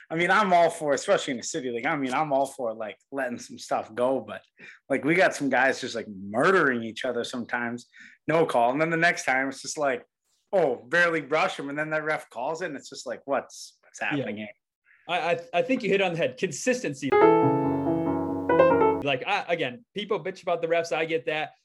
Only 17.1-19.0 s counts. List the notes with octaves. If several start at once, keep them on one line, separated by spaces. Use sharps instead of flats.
G#4
E3 A4
C#3
F#2
E3
F#2
F#2
E3 B4
C5
F#2 A#4
A4